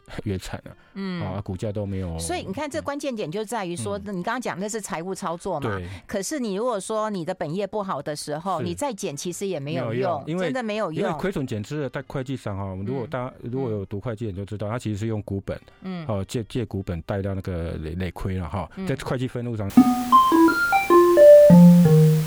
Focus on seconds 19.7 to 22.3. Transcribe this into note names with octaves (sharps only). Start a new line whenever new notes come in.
B3
C6
E4
F6
G5
F4
D5
F3
D#3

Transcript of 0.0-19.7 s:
越惨了，嗯啊股价都没有。所以你看这关键点就在于说，嗯、你刚刚讲那是财务操作嘛，对。可是你如果说你的本业不好的时候，你再减其实也没有用，因为真的没有用。因为亏损减资的在会计上哈，如果大家如果有读会计，你就知道它其实是用股本，嗯哦借借股本带到那个累累亏了哈，在会计分录上。